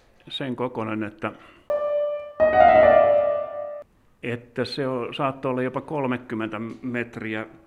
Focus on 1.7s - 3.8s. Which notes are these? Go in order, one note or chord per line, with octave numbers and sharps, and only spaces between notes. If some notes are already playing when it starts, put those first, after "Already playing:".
Already playing: D5
D#5
F#5
F5
E5
D#5
D5